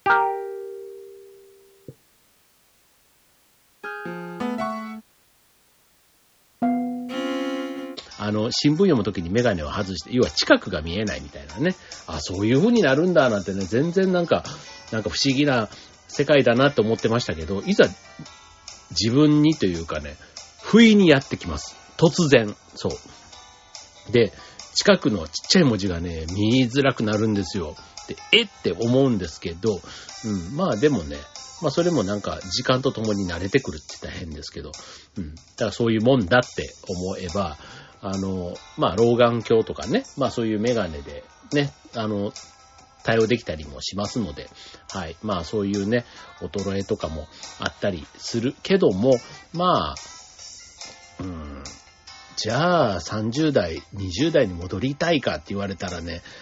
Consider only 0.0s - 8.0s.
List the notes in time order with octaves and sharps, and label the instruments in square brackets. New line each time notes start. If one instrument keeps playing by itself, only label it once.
[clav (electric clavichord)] G4 A#4
[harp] G#4 F6 G6
[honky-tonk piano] F3
[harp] A3 [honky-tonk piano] B3
[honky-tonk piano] E5 F#5 C#6
[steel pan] B3 F5
[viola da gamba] C4 C#4 F4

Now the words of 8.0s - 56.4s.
あの、新聞読むときにメガネを外して、要は近くが見えないみたいなね、あ、そういう風になるんだなんてね、全然なんか、なんか不思議な世界だなと思ってましたけど、いざ、自分にというかね、不意にやってきます。突然。そう。で、近くのちっちゃい文字がね、見づらくなるんですよ。で、えって思うんですけど、うん、まあでもね、まあそれもなんか時間とともに慣れてくるって言ったら変ですけど、うん。だからそういうもんだって思えば、あの、まあ老眼鏡とかね、まあそういうメガネでね、あの、対応できたりもしますので、はい。まあそういうね、衰えとかもあったりするけども、まあ、うん、じゃあ30代、20代に戻りたいかって言われたらね、